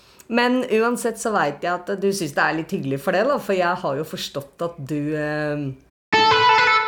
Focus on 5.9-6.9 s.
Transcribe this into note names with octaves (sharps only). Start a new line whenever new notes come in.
A4
B4
A4
B4
A4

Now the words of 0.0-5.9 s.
Men uansett så veit jeg at du syns det er litt hyggelig for det, da. For jeg har jo forstått at du eh,